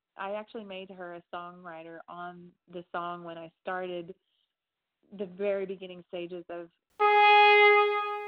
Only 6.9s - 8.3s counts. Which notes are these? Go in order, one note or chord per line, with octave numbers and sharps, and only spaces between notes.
G#4